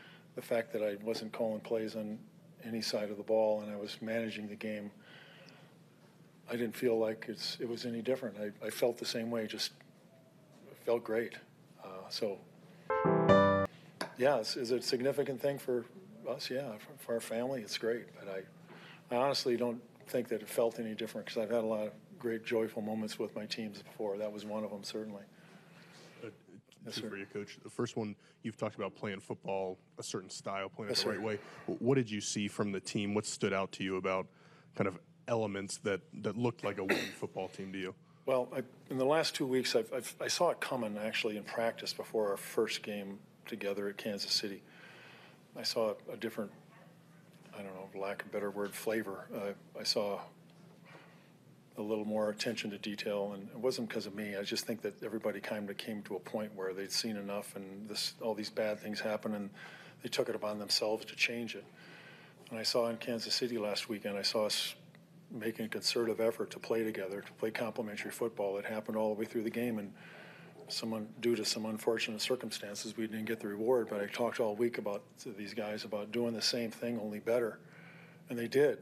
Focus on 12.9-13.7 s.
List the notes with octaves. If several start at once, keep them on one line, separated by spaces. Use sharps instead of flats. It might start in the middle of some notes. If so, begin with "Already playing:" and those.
Already playing: A4 C5
E3 G3
G2 B4 D5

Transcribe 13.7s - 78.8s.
yeah, is, is it a significant thing for us? Yeah, for, for our family, it's great. But I, I honestly don't think that it felt any different because I've had a lot of great joyful moments with my teams before. That was one of them, certainly. Uh, yes, for you, Coach. The first one, you've talked about playing football a certain style, playing yes, it the sir. right way. What did you see from the team? What stood out to you about kind of elements that, that looked like a winning football team to you? Well, I, in the last two weeks, I've, I've, i saw it coming actually in practice before our first game together at Kansas City. I saw a, a different, I don't know, lack of a better word, flavor. Uh, I saw a little more attention to detail, and it wasn't because of me. I just think that everybody kind of came to a point where they'd seen enough, and this all these bad things happen, and they took it upon themselves to change it. And I saw in Kansas City last weekend, I saw us making a concerted effort to play together, to play complementary football. It happened all the way through the game, and someone due to some unfortunate circumstances, we didn't get the reward. But I talked all week about these guys about doing the same thing, only better and they did.